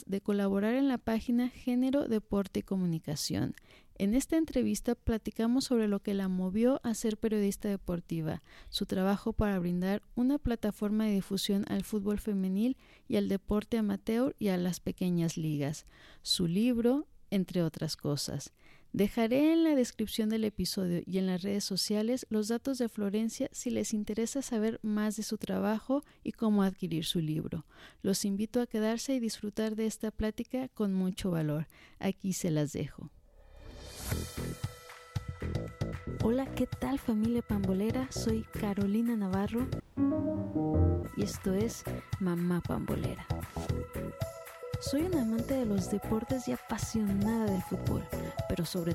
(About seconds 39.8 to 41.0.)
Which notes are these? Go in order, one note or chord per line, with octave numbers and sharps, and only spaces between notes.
G2 C#4
D#4
G2
D#4
G2
D#3
F2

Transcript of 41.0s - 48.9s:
y esto es Mamá Pambolera. Soy una amante de los deportes y apasionada del fútbol, pero sobre